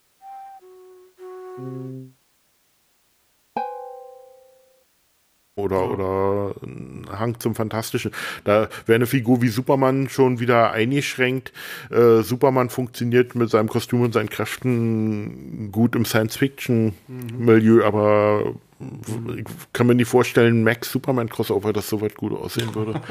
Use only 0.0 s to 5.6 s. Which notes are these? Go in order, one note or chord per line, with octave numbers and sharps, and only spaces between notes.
G5
F#4
F#4
C3
B4 C5 G5 G#5